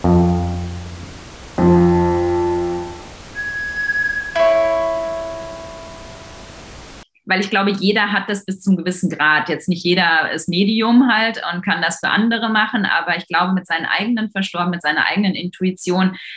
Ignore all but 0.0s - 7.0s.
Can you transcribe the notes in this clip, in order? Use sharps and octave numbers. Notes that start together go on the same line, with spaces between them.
F2
F2 F3
G#6
E4 C#5